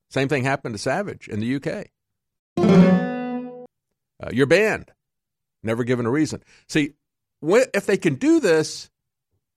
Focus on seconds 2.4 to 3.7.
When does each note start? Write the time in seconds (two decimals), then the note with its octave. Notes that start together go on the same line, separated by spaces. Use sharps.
2.57 F4
2.63 A3
2.69 G3
2.74 F#3
2.80 B3